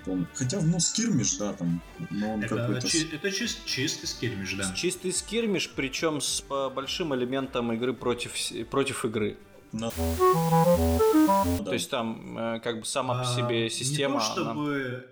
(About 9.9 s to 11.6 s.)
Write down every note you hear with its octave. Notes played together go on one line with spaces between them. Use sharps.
E2
F#4
E3
E3
F3
E2
A4
D#4
G3
F2